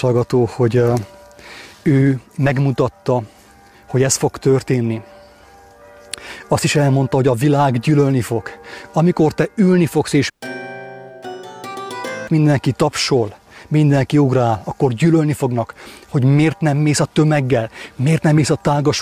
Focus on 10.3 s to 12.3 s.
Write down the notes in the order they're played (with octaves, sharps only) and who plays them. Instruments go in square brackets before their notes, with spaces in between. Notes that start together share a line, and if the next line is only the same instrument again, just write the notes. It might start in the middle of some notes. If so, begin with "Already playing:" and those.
[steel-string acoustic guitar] C3 F#3 G5
C3 F#3 F#5
A4
G4
G4
B4
A2 E3 C5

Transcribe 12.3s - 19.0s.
mindenki tapsol, mindenki ugrál, akkor gyűlölni fognak, hogy miért nem mész a tömeggel, miért nem mész a tágas